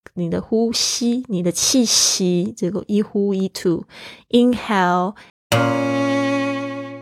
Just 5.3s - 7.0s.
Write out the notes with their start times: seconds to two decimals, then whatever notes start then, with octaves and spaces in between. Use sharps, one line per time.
5.52 A#2 C#4